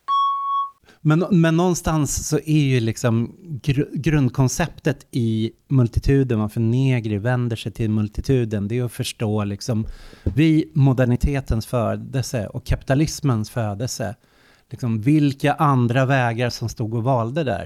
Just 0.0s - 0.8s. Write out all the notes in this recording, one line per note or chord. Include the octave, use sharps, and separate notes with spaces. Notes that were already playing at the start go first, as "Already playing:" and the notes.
C#6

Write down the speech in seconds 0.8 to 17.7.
men, men någonstans så är ju liksom gr grundkonceptet i multituden, varför Negri vänder sig till multituden, det är att förstå liksom vi modernitetens födelse och kapitalismens födelse. Liksom vilka andra vägar som stod och valde där.